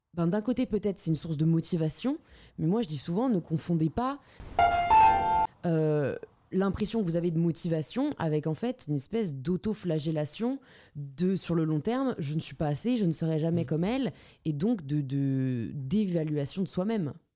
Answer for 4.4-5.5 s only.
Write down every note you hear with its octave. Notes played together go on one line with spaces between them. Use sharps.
F5
A5
G5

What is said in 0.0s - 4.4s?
ben, d'un côté, peut-être c'est une source de motivation, mais moi je dis souvent, ne confondez pas